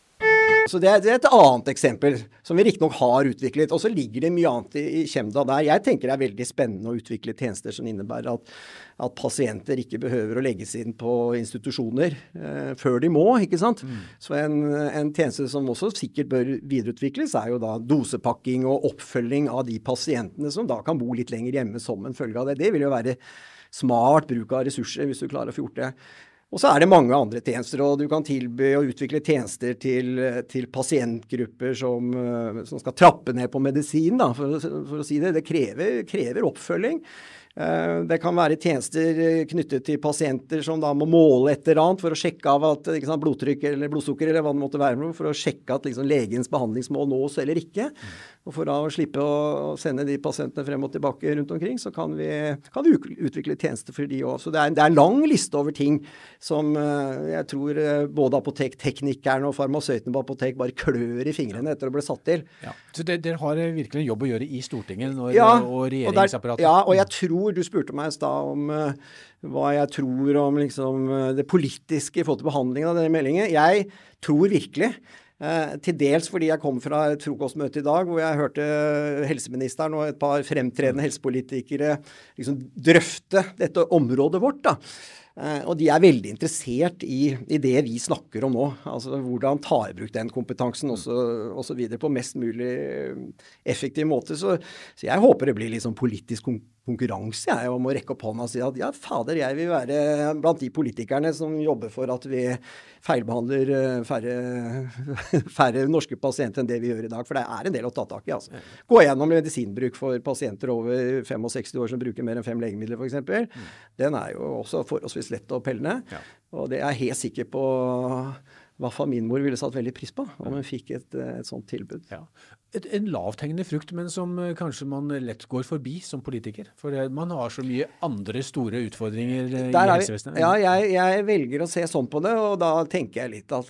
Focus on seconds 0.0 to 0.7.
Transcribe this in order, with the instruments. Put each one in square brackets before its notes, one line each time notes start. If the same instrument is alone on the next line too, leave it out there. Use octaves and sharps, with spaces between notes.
[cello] A4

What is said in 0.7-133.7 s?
Så det er, det er et annet eksempel, som vi riktignok har utviklet. Og så ligger det mye annet i, i Kjemda der. Jeg tenker det er veldig spennende å utvikle tjenester som innebærer at, at pasienter ikke behøver å legges inn på institusjoner eh, før de må. ikke sant? Mm. Så en, en, tjeneste som også sikkert bør videreutvikles, er jo da dosepakking og oppfølging av de pasientene som da kan bo litt lenger hjemme som en følge av det. Det vil jo være smart bruk av ressurser, hvis du klarer å få gjort det. Og så er det mange andre tjenester, og du kan tilby og utvikle tjenester til, til pasientgrupper som, eh, som, skal trappe ned på medisin, da, for, for, å si det. Det krever, krever oppfølging. Eh, det kan være tjenester eh, knyttet til pasienter som da må måle et eller annet for å sjekke av at sant, blodtrykk eller blodsukker eller hva det måtte være, for å sjekke at liksom, legens behandlingsmål nås eller ikke. Og For da å slippe å sende de pasientene frem og tilbake rundt omkring, så kan vi, kan vi utvikle tjenester for de òg. Så det er, det er, en lang liste over ting som eh, jeg tror både apotekteknikerne og farmasøytene på apotek bare klør i fingrene etter å bli satt til. Ja. Så dere har virkelig en jobb å gjøre i Stortinget når, ja, og regjeringsapparatet? ja, og jeg tror tror Du spurte meg i stad om uh, hva jeg tror om liksom, uh, det politiske i forhold til behandlingen av denne meldingen. Jeg tror virkelig uh, til dels fordi jeg kom fra et frokostmøte i dag hvor jeg hørte helseministeren og et par fremtredende helsepolitikere liksom drøfte dette området vårt. da. Og de er veldig interessert i, i, det vi snakker om nå. Altså hvordan ta i bruk den kompetansen osv. på mest mulig effektiv måte. Så, så, jeg håper det blir litt sånn politisk konkurranse konkurranse jeg, om å rekke opp hånda og si at ja, fader, jeg vil være blant de politikerne som jobber for at vi feilbehandler eh, færre, færre norske pasienter enn det vi gjør i dag. For det er en del å ta tak i. altså. Gå gjennom medisinbruk for pasienter over 65 år som bruker mer enn fem legemidler f.eks. Mm. Den er jo også forholdsvis lett å pelle ned. Ja. Og det er jeg helt sikker på i hvert fall min mor ville satt veldig pris på om hun fikk et, et sånt tilbud. Ja. Et, en lavthengende frukt, men som eh, kanskje man lett går forbi som politiker. For man har så mye andre store utfordringer eh, i helsevesenet. Ja, jeg, jeg, velger å se sånn på det, og da tenker jeg litt at